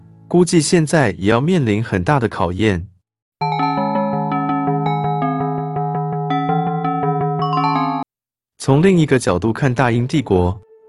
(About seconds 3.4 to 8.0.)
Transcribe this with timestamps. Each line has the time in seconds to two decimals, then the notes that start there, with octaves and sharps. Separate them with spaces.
3.41 D#3 A5
3.52 G#5
3.59 C#4 A5
3.77 G#3
3.95 G#3
4.13 D#3
4.32 C#4
4.49 C#4
4.67 D#3
4.86 D#3 G#5
5.04 D#3
5.22 C4
5.40 D#3
5.58 D#3
5.76 D#3
5.95 D#3
6.13 D#3
6.30 C#4 F#5
6.49 E3
6.67 E3
6.84 C#4
7.03 D#3
7.21 D#3
7.39 D#3 C#6
7.53 C#4 C6
7.64 A5
7.75 C4 G#5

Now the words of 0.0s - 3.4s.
估计现在也要面临很大的考验。